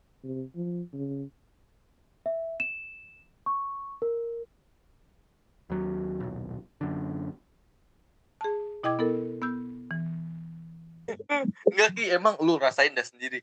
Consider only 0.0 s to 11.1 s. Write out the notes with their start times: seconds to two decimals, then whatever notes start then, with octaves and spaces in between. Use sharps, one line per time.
0.23 C3
0.55 F3
0.93 C#3
2.26 E5
2.60 E7
3.46 C#6
4.02 A#4
5.70 D#2 F#3
6.20 D#1 B1
6.81 F#2 D3
8.41 G#4 A5
8.83 B2 E4 D#5 G5 D6 G#6
8.99 B3 E4 A4 A#4
9.42 B3 E6 G6
9.91 E3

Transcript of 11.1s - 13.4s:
Enggak Ki, emang lu rasain dah sendiri.